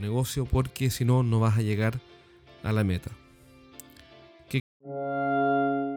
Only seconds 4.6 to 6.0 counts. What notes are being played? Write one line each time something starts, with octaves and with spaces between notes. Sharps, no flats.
C#3 F5